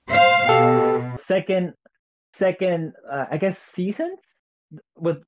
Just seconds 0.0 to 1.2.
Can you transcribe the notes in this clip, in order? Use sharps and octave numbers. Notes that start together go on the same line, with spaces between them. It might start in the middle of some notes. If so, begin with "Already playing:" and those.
C5 F5
B2 G4 A4 G5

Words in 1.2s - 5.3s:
second second uh, I guess seasons with